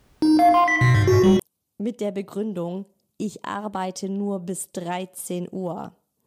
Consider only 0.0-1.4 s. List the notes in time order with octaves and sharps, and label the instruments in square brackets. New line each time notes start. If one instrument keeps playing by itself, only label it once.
[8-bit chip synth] D#4
F5
C6
B6
B2
G#2
F#4
G3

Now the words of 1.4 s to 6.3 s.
mit der Begründung, ich arbeite nur bis 13 Uhr.